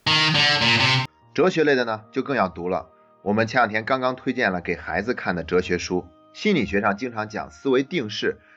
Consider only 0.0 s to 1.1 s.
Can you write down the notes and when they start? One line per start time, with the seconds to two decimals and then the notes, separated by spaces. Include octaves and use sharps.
0.07 D#3
0.35 D3
0.62 A#2
0.80 C3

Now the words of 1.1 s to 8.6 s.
哲学类的呢，就更要读了。我们前两天刚刚推荐了给孩子看的哲学书，心理学上经常讲思维定式，